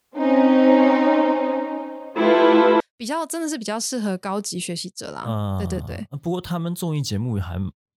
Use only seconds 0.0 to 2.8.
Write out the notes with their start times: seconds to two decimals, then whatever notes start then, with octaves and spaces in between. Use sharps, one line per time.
0.17 C4 C#4 D#4
2.17 A3 E4 F4 G4 A4 B4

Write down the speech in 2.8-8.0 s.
比较真的是比较适合高级学习者啦。对对对。不过他们综艺节目还。